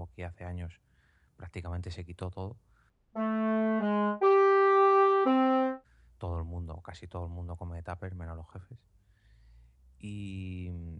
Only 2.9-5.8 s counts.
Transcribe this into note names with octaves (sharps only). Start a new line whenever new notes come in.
A3
G#3
G4
C4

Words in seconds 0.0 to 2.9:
aquí hace años prácticamente se quitó todo.